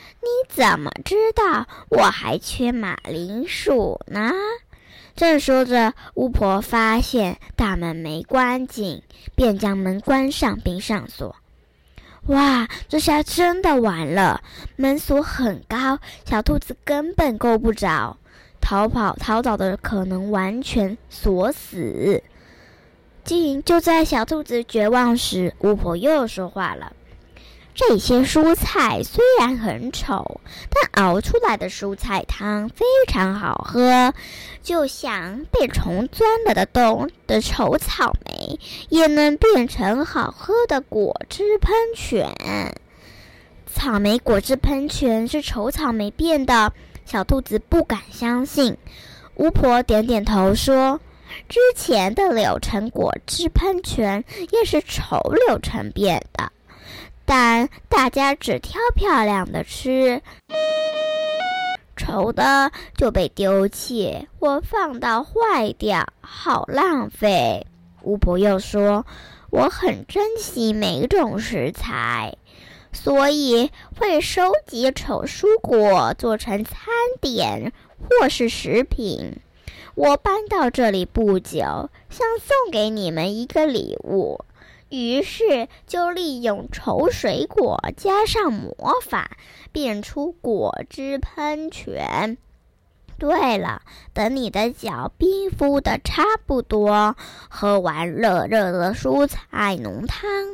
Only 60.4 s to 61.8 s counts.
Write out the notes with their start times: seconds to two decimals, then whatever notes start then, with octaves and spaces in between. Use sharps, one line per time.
60.52 D#5
60.96 D#5
61.40 F#5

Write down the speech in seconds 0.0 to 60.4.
：“你怎么知道我还缺马铃薯呢？”正说着，巫婆发现大门没关紧，便将门关上并上锁。哇，这下真的完了！门锁很高，小兔子根本够不着，逃跑逃走的可能完全锁死。竟就在小兔子绝望时，巫婆又说话了。这些蔬菜虽然很丑，但熬出来的蔬菜汤非常好喝，就像被虫钻了的洞的丑草莓，也能变成好喝的果汁喷泉。草莓果汁喷泉是丑草莓变的，小兔子不敢相信。巫婆点点头说：“之前的柳橙果汁喷泉也是丑柳橙变的。”但大家只挑漂亮的吃，